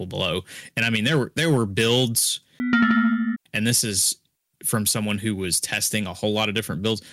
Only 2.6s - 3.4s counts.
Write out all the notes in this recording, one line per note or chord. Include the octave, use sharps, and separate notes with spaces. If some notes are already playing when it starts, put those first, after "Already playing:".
Already playing: B3
A#3
A3
A#3